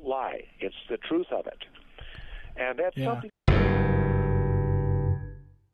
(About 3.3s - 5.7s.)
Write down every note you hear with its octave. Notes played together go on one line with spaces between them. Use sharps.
F#1 G2